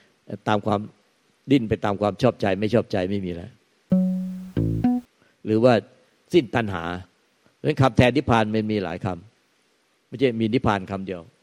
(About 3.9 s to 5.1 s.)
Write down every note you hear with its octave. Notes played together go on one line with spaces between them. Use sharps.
F#3
A1
B3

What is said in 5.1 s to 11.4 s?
หรือว่าสิ้นตัณหาเพราะคำแทนนิพพานมันมีหลายคำไม่ใช่มีนิพพานคำเดียว